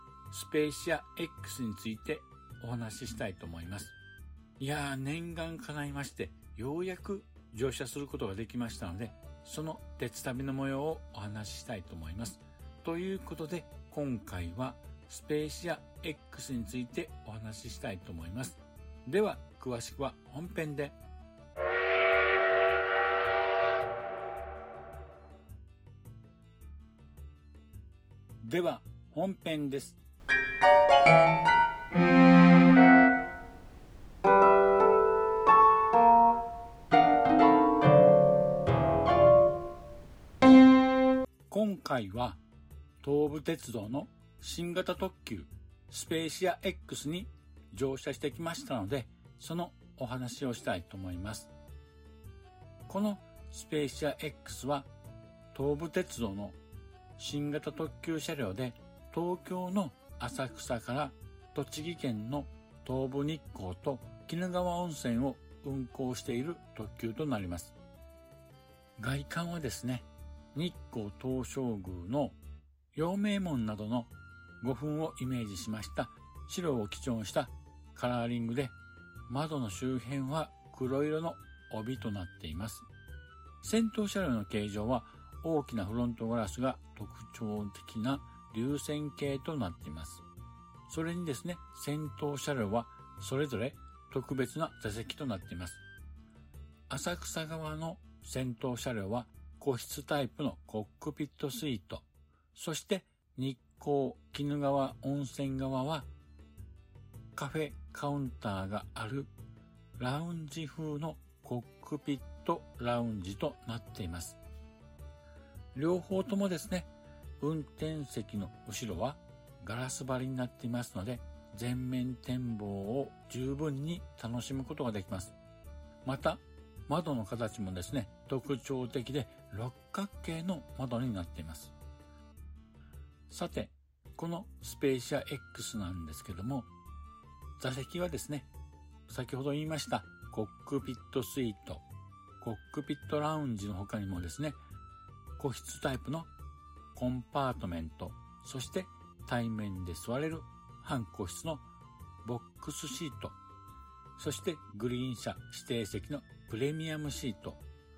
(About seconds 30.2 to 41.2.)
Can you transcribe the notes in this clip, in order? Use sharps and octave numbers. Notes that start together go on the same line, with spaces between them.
G6 G#6 A#6 D7
D5 F#5 A#5 A#6
C#5 F5 G#5 F#7
E3 E5 C#7 D7
A5
A#5 F6 F#6 B6
F3 C4
A#3 E5 F#5
G3 B4
E5
A4
A4 A5 C#6
A#3
B3 D4 A#4 F5 F#5
C4 D#4
A4 A#4 F5 A5 B5 C#6
D3 F#3 C5 D5
E1 E2
F4 D5 F5 C6 C#6
C4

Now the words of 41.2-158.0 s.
今回は、東武鉄道の新型特急 スペーシア X に 乗車してきましたので、そのお話をしたいと思います。この スペーシア X は、東武鉄道の新型特急車両で、東京の浅草から栃木県の東武日光と鬼怒川温泉を運行している特急となります。外観はですね、日光東照宮の陽明門などの 5分をイメージしました 白を基調にしたカラーリングで窓の周辺は黒色の帯となっています。先頭車両の形状は大きなフロントガラスが特徴的な流線形となっています。それにですね、先頭車両はそれぞれ特別な座席となっています。浅草側の先頭車両は個室タイプのコックピットスイート、そして日光鬼怒川温泉側はカフェカウンターがあるラウンジ風のコックピットラウンジとなっています。両方ともですね、運転席の後ろはガラス張りになっていますので、全面展望を十分に楽しむことができます。また、窓の形もですね、特徴的で六角形の窓になっています。さて、このスペーシア X なんですけども、座席はですね、先ほど言いましたコックピットスイート、コックピットラウンジの他にもですね、個室タイプのコンパートメント、そして対面で座れる半個室のボックスシート、そしてグリーン車指定席のプレミアムシート、